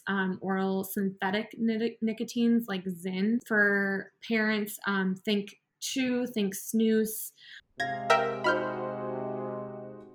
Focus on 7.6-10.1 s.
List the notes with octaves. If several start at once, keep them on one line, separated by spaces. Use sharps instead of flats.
C3 G#3 F5 G#6 A#6
A#4 E5 G5
D#4 F#4 C5 B5 F6 G6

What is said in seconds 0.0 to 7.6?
um, oral synthetic nicotines like Zyn for parents. Um, think chew, think snus,